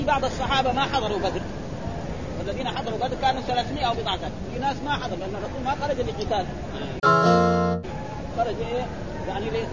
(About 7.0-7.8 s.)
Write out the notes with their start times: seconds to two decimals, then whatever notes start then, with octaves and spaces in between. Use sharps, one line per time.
7.03 C#3 E3 C6 E6 F6
7.23 F2 F3 A#3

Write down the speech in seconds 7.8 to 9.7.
خرج إيه؟ يعني